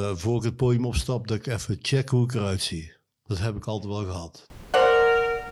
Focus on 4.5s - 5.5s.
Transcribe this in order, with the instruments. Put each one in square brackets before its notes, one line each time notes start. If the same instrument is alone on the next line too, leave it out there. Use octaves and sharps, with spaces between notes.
[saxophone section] A#4 [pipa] C5 D5 F#5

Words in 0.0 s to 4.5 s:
voor ik het podium opstap, dat ik even check hoe ik eruit zie. Dat heb ik altijd wel gehad.